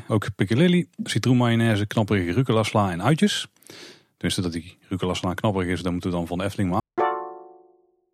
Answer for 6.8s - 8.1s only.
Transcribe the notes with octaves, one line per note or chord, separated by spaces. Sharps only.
F4 F#4 A4 D5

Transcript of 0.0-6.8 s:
Ook piccalilli, citroenmayonaise, knapperige rucola sla en uitjes. Tenminste dat die rucola sla knapperig is, dan moeten we dan van de Efteling maar